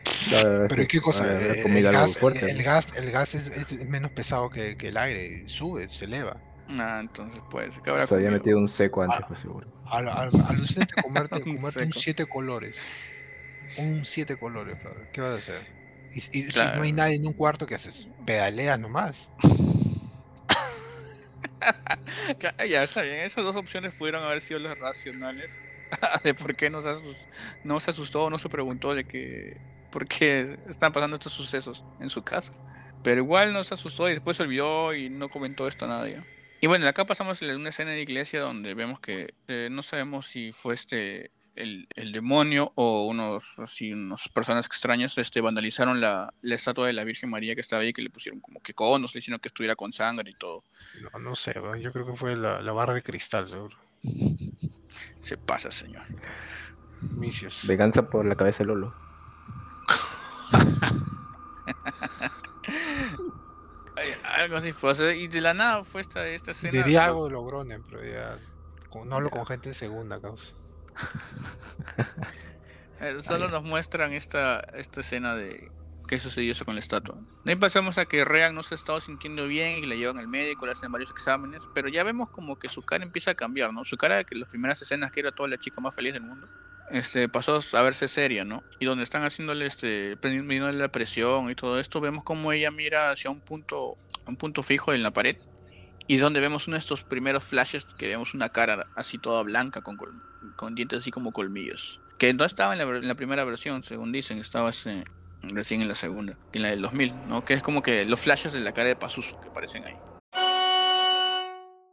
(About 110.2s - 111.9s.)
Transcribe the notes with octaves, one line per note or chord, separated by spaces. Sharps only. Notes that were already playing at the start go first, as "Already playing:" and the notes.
F#4 F#6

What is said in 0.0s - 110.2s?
Claro, Pero sí, ¿qué cosa? haber El, el gas, fuerte, el- el gas, el gas es, es menos pesado que, que el aire, sube, se eleva. Ah, entonces habrá Se había comido. metido un seco antes, pues seguro. Al, al, comerte, Un comerte un siete colores. Un siete colores. ¿Qué vas a hacer? Y, y si no hay nadie en un cuarto, ¿qué haces? Pedaleas nomás. Claro, ya está bien. Esas dos opciones pudieron haber sido las racionales de por qué no se, asus- no se asustó o no se preguntó de que por qué están pasando estos sucesos en su casa. Pero igual no se asustó y después se olvidó y no comentó esto a nadie. Y bueno, acá pasamos a una escena de iglesia donde vemos que eh, no sabemos si fue este el, el demonio o unos así unos personas extrañas este vandalizaron la, la estatua de la Virgen María que estaba ahí que le pusieron como que conos, le hicieron que estuviera con sangre y todo. No, no sé, yo creo que fue la, la barra de cristal, seguro. Se pasa, señor. Misios. Venganza por la cabeza de Lolo. Algo así fue. o sea, y de la nada fue esta, esta escena. Diría los- algo de pero ya. con- no hablo con gente en segunda, causa. solo nos muestran esta, esta escena de qué sucedió eso con la estatua. De ahí pasamos a que Rean no se ha estado sintiendo bien y le llevan al médico, le hacen varios exámenes, pero ya vemos como que su cara empieza a cambiar, ¿no? Su cara de que las primeras escenas que era toda la chica más feliz del mundo. Este, pasó a verse seria, ¿no? Y donde están haciéndole este, midiéndole la presión y todo esto, vemos como ella mira hacia un punto, un punto fijo en la pared y donde vemos uno de estos primeros flashes que vemos una cara así toda blanca con, con dientes así como colmillos. Que no estaba en la, en la primera versión, según dicen, estaba este, recién en la segunda, en la del 2000, ¿no? Que es como que los flashes de la cara de Pazuzu que aparecen ahí.